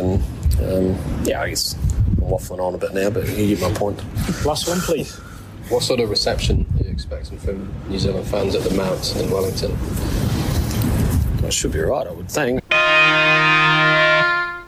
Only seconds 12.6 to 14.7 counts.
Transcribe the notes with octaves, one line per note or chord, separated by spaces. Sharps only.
D#3 F4 D#5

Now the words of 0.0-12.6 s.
And um, yeah, I guess I'm waffling on a bit now, but you get my point. Last one, please. What sort of reception are you expecting from New Zealand fans at the Mount in Wellington? It should be right, I would think.